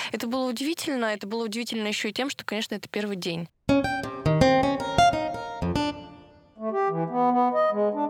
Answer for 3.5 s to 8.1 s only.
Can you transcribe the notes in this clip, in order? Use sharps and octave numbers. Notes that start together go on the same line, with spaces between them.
C#4
G5
C3
D#3
C4
C#4
A#4
F5
D#4
A#4
F2
D4
A3
G4
E3
B3
B3
D#5
G#3
D4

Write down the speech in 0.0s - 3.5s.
Это было удивительно. Это было удивительно еще и тем, что, конечно, это первый день.